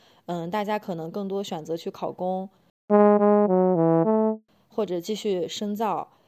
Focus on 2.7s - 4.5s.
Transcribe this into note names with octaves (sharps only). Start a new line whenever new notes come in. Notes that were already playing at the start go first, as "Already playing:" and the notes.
G#3
G#3
F#3
E3
A3